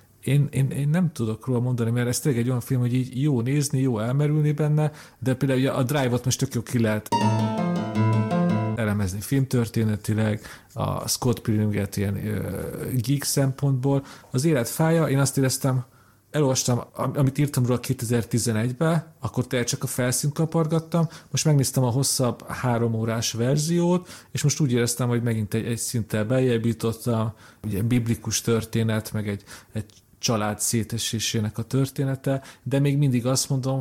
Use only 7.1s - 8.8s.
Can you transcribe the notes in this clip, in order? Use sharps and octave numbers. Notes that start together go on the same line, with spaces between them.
A#5
A2 A5
A3
F3
A2
A2
A3
F3
A2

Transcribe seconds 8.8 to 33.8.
elemezni filmtörténetileg, a Scott Pilgrim-et ilyen uh, geek szempontból. Az élet fája, én azt éreztem, elolvastam, amit írtam róla 2011-ben, akkor tényleg csak a felszínt kapargattam, most megnéztem a hosszabb három órás verziót, és most úgy éreztem, hogy megint egy, egy szinttel beljebb jutottam, ugye biblikus történet, meg egy, egy család szétesésének a története, de még mindig azt mondom,